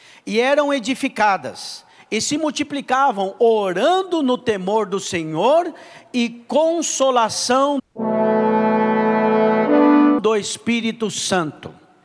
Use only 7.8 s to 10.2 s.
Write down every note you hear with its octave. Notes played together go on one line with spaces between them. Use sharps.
B2 E3 F#3 A3
A3 B3 D4